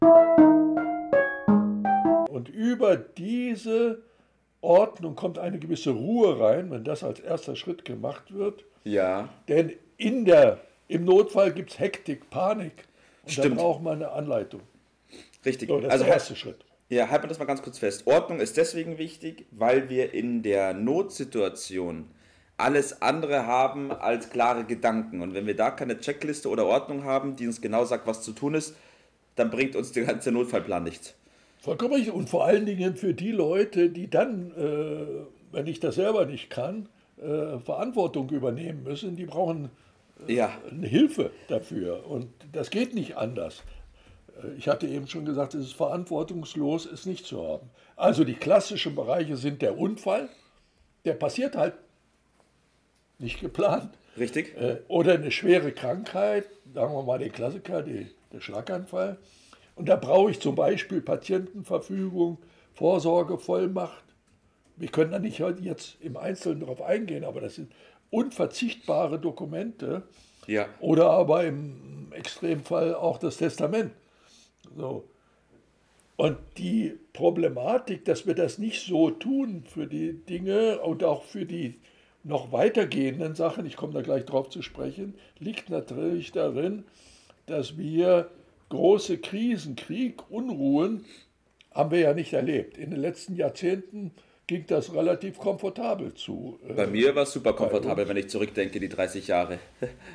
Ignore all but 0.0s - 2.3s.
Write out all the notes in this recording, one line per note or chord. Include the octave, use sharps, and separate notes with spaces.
E4
E5
D#4
F5
C#5
G#3
G5
E4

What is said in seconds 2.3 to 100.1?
Und über diese Ordnung kommt eine gewisse Ruhe rein, wenn das als erster Schritt gemacht wird. Ja. Denn in der, im Notfall gibt es Hektik, Panik. Und Stimmt. braucht man eine Anleitung. Richtig. So, das also, ist der erste Schritt. Ja, halten wir das mal ganz kurz fest. Ordnung ist deswegen wichtig, weil wir in der Notsituation alles andere haben als klare Gedanken. Und wenn wir da keine Checkliste oder Ordnung haben, die uns genau sagt, was zu tun ist, dann bringt uns der ganze Notfallplan nichts. Vollkommen richtig. Und vor allen Dingen für die Leute, die dann äh, wenn ich das selber nicht kann, äh, Verantwortung übernehmen müssen. Die brauchen ja. eine Hilfe dafür. Und das geht nicht anders. Äh, ich hatte eben schon gesagt, es ist verantwortungslos, es nicht zu haben. Also die klassischen Bereiche sind der Unfall, der passiert halt nicht geplant. Richtig. Oder eine schwere Krankheit, sagen wir mal den Klassiker, die, der Schlaganfall. Und da brauche ich zum Beispiel Patientenverfügung, Vorsorgevollmacht. Wir können da nicht jetzt im Einzelnen darauf eingehen, aber das sind unverzichtbare Dokumente. Ja. Oder aber im Extremfall auch das Testament. So. Und die Problematik, dass wir das nicht so tun für die Dinge und auch für die noch weitergehenden Sachen, ich komme da gleich drauf zu sprechen, liegt natürlich darin, dass wir große Krisen, Krieg, Unruhen haben wir ja nicht erlebt. In den letzten Jahrzehnten ging das relativ komfortabel zu. Bei mir war es super komfortabel, wenn ich zurückdenke, die 30 Jahre.